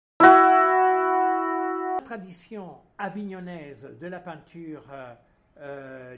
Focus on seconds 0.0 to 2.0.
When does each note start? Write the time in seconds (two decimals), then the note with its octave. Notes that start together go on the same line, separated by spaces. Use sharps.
0.20 E4 F#4